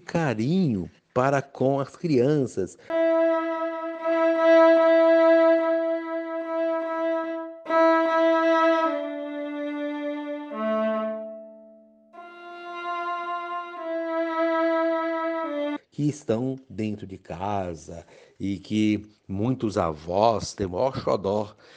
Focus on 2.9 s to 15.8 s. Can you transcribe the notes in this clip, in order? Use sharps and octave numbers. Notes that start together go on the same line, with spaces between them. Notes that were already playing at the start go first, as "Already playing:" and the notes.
Already playing: E4
E4
E4
E4
E4
E4
E4
E4
E4
D4
A3
F4
E4
D4